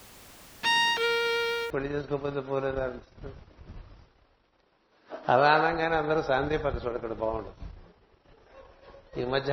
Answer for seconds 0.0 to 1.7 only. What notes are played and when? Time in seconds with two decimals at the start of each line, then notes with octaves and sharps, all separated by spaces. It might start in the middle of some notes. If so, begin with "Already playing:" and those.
0.64 A#5
0.99 A#4